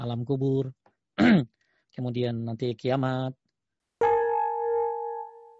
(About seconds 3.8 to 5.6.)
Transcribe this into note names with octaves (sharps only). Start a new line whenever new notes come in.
A#4 G#5 A5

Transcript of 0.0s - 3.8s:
alam kubur, kemudian nanti kiamat,